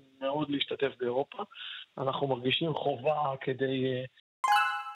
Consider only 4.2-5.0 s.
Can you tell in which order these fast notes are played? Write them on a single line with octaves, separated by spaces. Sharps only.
C6 G#5 F#6 E6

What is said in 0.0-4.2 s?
מאוד להשתתף באירופה. אנחנו מרגישים חובה כדי